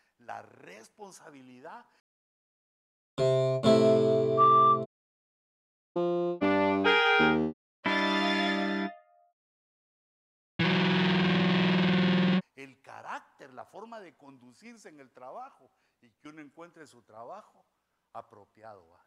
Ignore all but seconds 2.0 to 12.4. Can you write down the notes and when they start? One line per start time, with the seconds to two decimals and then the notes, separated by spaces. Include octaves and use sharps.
3.18 C3
3.63 A2 C3 E4
4.38 D6
5.96 F3
6.42 G2 D4
6.85 G#4 A#4 G5
7.19 D#2
7.86 G3 D4 E4 D#5 F5 A6
10.60 E3 F#3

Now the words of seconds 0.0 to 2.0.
la responsabilidad,